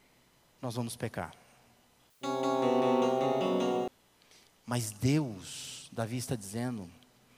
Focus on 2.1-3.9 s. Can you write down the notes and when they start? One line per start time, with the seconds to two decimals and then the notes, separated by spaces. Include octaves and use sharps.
2.23 C3 C#4
2.43 C#4
2.62 B2
2.82 B2
3.02 A#3
3.21 C#3
3.41 B2 F#3
3.60 A#3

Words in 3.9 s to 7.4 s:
Mas Deus, Davi está dizendo,